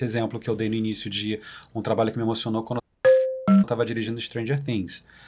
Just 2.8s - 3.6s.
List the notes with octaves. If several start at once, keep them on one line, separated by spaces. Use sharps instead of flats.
C5
G3